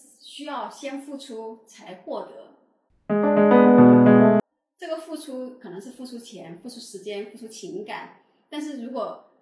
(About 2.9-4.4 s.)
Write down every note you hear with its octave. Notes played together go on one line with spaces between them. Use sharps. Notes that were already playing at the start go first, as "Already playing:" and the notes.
G#3
D4
G#3
B3
B3
B2
B2
G#3
A3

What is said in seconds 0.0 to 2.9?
需要先付出才获得。